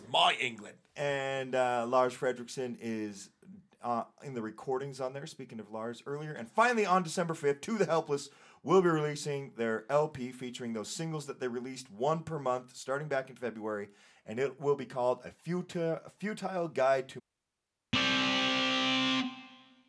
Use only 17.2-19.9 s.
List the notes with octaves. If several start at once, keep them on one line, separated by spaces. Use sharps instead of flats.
C4 D5